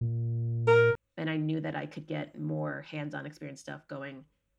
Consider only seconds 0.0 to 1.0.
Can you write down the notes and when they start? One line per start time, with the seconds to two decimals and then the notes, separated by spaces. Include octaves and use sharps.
0.01 A#2
0.68 A#4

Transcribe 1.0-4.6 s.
and I knew that I could get more hands-on experience stuff going